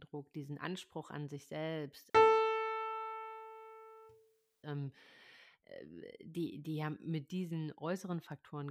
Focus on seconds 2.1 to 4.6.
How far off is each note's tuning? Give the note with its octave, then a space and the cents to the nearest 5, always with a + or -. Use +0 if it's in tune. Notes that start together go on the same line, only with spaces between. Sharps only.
A4 +10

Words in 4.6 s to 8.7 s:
ähm, äh, die, die ja mit diesen äußeren Faktoren